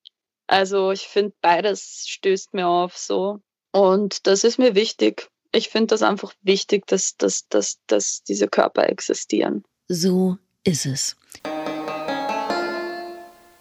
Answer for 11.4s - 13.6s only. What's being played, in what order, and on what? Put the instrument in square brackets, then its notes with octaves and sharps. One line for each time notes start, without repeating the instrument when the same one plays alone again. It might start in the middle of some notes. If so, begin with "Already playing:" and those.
[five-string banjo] D#3
D#3
D#3
C#4
A3
F4